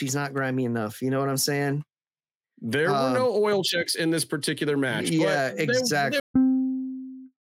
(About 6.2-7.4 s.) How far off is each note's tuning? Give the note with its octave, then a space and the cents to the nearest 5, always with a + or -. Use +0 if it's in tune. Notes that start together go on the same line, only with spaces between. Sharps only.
C4 -5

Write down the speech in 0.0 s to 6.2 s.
He's not grimy enough. You know what I'm saying? There Um, were no oil checks in this particular match. but Yeah, they- exactly.